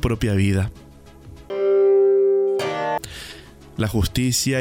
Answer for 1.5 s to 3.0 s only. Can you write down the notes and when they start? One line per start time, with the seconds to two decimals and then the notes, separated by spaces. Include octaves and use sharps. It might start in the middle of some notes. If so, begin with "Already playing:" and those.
Already playing: G3 C4 G4
2.59 D#3 A#3 D4